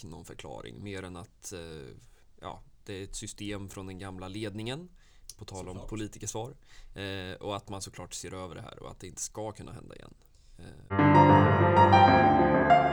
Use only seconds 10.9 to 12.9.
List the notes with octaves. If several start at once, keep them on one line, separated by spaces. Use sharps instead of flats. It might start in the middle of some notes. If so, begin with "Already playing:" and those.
Already playing: G2
D3
F3 A#5
G2
G2
F3
G2 A#5
F3 G5
D2
D3
F3
D2
F5